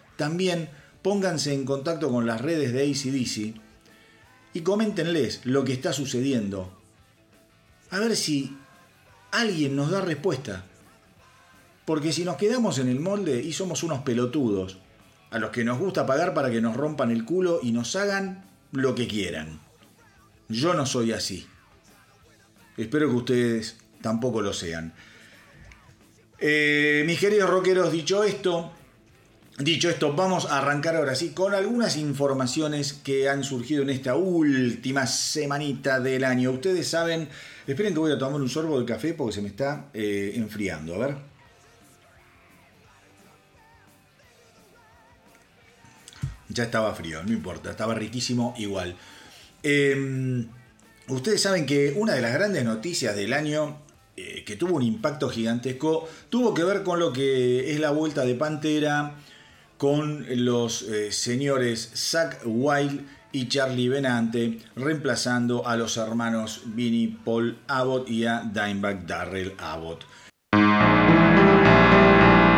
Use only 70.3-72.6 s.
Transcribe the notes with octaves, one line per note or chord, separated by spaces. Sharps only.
G#2
A#1
E3
G3
A#1
G3
A#1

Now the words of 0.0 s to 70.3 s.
también pónganse en contacto con las redes de ACDC y coméntenles lo que está sucediendo. A ver si alguien nos da respuesta. Porque si nos quedamos en el molde y somos unos pelotudos, a los que nos gusta pagar para que nos rompan el culo y nos hagan lo que quieran. Yo no soy así. Espero que ustedes tampoco lo sean. Eh, mis queridos rockeros, dicho esto, dicho esto, vamos a arrancar ahora sí con algunas informaciones que han surgido en esta última semanita del año. Ustedes saben, esperen que voy a tomar un sorbo de café porque se me está eh, enfriando. A ver. Ya estaba frío, no importa, estaba riquísimo igual. Em, ustedes saben que una de las grandes noticias del año eh, que tuvo un impacto gigantesco tuvo que ver con lo que es la vuelta de Pantera con los eh, señores Zack Wild y Charlie Benante reemplazando a los hermanos Vinnie Paul Abbott y a Dimebag Darrell Abbott.